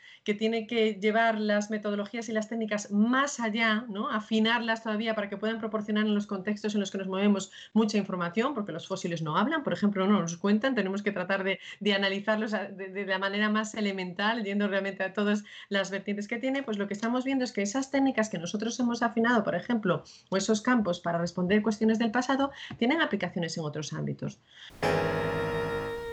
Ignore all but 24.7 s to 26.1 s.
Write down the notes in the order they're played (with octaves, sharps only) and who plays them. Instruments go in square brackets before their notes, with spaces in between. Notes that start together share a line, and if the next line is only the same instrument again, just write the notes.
[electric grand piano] G#1 [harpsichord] E2 C#4 G5 [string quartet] A#4